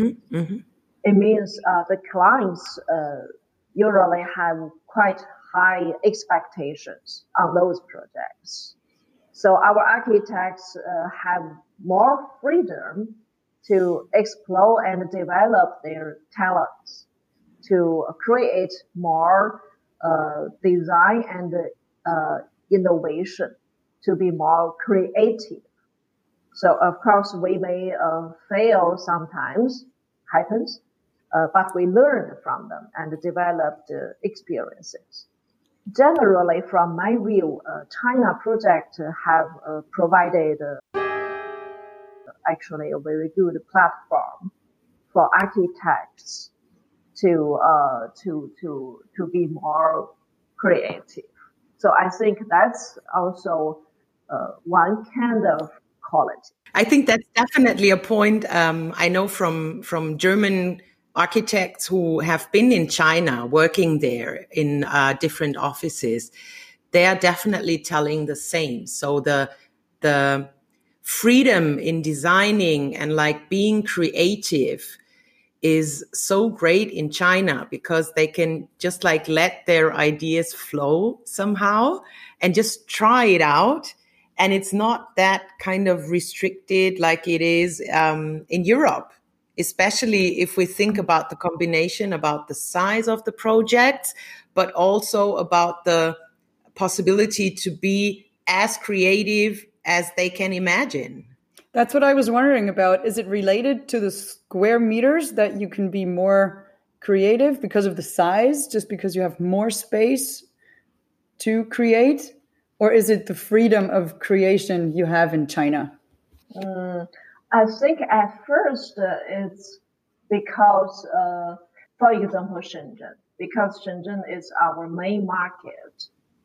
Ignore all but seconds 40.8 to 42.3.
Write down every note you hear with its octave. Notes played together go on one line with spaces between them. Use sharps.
G4 G#4 D#5 E5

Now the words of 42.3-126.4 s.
actually a very good platform for architects to uh, to to to be more creative. So I think that's also uh, one kind of quality. I think that's definitely a point. Um, I know from from German architects who have been in China working there in uh, different offices they are definitely telling the same. So the, the freedom in designing and like being creative is so great in China because they can just like let their ideas flow somehow and just try it out. And it's not that kind of restricted like it is um, in Europe, especially if we think about the combination about the size of the project, but also about the possibility to be as creative as they can imagine. That's what I was wondering about. Is it related to the square meters that you can be more creative because of the size, just because you have more space to create? Or is it the freedom of creation you have in China? Mm, I think at first uh, it's because, uh, for example, Shenzhen, because Shenzhen is our main market